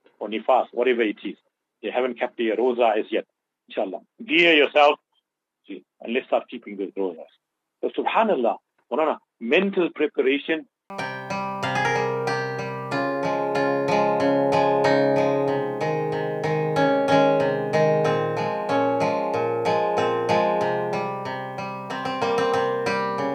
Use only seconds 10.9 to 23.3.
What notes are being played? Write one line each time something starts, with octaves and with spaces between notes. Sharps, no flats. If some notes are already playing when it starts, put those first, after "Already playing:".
Already playing: G3
C3 G5
G3
C3 F5
G#4
A#4
G3
C3 G4
G3
C#3 F4
F3 G#3
C#3 F4
F3 G#3
C#3
F3 G#3
C#3 D#4
F3 G#3
C3
D#3 G#3
C3
D#3 G#3
C3 C#4
D#3 G#3 C#4
C3
D#3 G#3
A#2 C4
F3 G#3
A#2 C#4
F3 G#3
A#2
F3 G#3
A#2 C4
F3 G#3
C3
G3
C3
G3
C3 C4
C4
G3 A#3
C4
C3 C4
G3 G4
C#3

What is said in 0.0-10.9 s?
or nifas, whatever it is. They haven't kept their rosa as yet. Inshallah. Gear yourself and let's start keeping those rosas. So subhanallah, mental preparation,